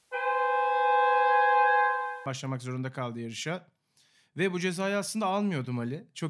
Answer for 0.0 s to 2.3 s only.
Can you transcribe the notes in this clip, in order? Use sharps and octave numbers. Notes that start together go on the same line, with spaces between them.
B4 C5 G#5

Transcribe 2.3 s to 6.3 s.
başlamak zorunda kaldı yarışa. Ve bu cezayı aslında almıyordum Ali. Çok